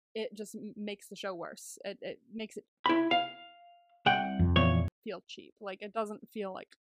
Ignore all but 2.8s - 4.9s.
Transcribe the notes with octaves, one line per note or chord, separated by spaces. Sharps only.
E4 B5
F5
C2 F#5 G5
F2
E2 A#2 C#5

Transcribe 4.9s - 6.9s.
feel cheap. Like it doesn't feel like